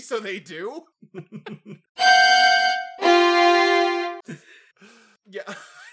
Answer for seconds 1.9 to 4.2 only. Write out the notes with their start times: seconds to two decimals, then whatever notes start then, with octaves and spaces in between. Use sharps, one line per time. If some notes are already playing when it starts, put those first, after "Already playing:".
2.02 F5 F#5 G6
3.02 F4 G4